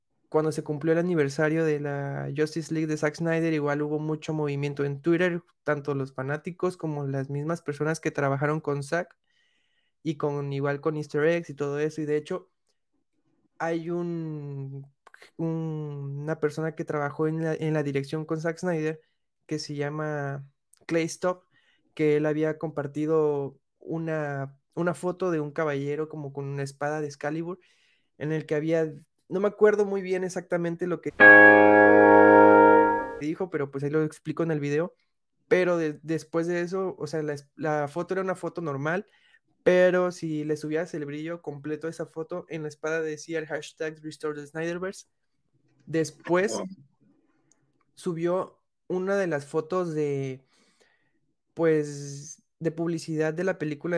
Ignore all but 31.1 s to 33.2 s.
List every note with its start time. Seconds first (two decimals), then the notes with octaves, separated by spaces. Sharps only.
31.20 G#2 C#4 G4 C#5
31.86 A#4